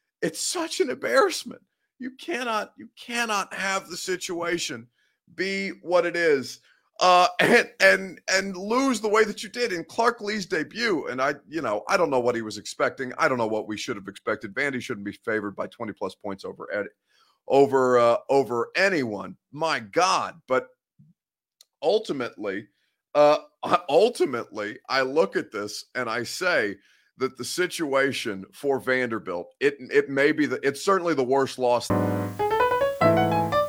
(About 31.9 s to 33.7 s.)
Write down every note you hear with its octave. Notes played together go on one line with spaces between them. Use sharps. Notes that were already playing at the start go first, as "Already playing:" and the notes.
Already playing: G#2 F#3 B3 D4
G#4
A4
B4
B4
C#5
G#2 E3 A3 E4 E5
F#5
G#5
D5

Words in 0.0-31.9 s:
it's such an embarrassment. You cannot, you cannot have the situation be what it is uh, and and and lose the way that you did in Clark Lea's debut. And I, you know, I don't know what he was expecting. I don't know what we should have expected. Vandy shouldn't be favored by 20 plus points over Ed, over uh, over anyone. My God! But ultimately, uh, ultimately, I look at this and I say that the situation for Vanderbilt, it it may be the it's certainly the worst loss